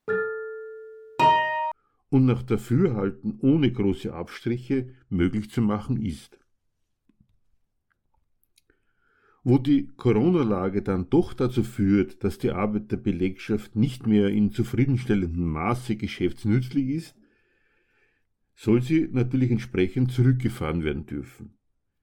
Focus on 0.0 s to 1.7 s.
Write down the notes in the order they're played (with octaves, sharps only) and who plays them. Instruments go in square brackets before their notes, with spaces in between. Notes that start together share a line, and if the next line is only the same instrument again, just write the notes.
[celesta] A4 F6 A6
[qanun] D#5 [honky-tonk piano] A#5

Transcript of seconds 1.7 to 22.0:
und nach Dafürhalten ohne große Abstriche möglich zu machen ist. Wo die Corona-Lage dann doch dazu führt, dass die Arbeit der Belegschaft nicht mehr in zufriedenstellendem Maße geschäftsnützlich ist, soll sie natürlich entsprechend zurückgefahren werden dürfen.